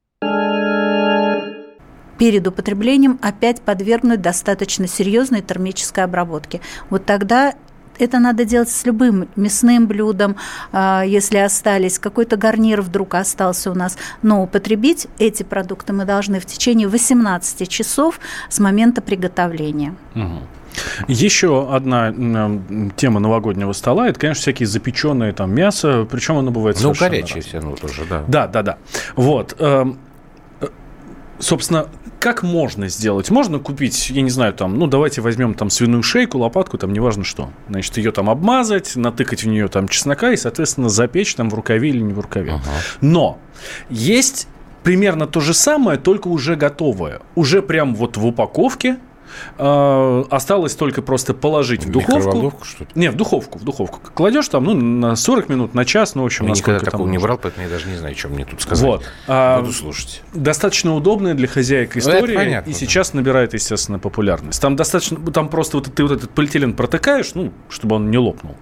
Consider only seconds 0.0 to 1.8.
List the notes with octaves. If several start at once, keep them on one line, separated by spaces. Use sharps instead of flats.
G#3 D4 A4 G#5 F6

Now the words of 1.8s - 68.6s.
перед употреблением опять подвергнуть достаточно серьезной термической обработке. Вот тогда это надо делать с любым мясным блюдом, а, если остались, какой-то гарнир вдруг остался у нас. Но употребить эти продукты мы должны в течение 18 часов с момента приготовления. Угу. Еще одна тема новогоднего стола это, конечно, всякие запеченные там мясо, причем оно бывает ну горячее все равно тоже, да. Да, да, да. Вот. Эм, э, собственно, как можно сделать? Можно купить, я не знаю, там, ну, давайте возьмем там свиную шейку, лопатку, там, неважно что. Значит, ее там обмазать, натыкать в нее там чеснока и, соответственно, запечь там в рукаве или не в рукаве. Ага. Но есть примерно то же самое, только уже готовое. Уже прям вот в упаковке, осталось только просто положить в духовку. что? Не, в духовку, в духовку. Кладешь там, ну, на 40 минут, на час, ну, в общем, я никогда такого не брал, поэтому я даже не знаю, что мне тут сказать. Вот. А, Буду слушать. Достаточно удобная для хозяек ну, история. Ну, понятно, и да. сейчас набирает, естественно, популярность. Там достаточно, там просто вот ты вот этот полиэтилен протыкаешь, ну, чтобы он не лопнул.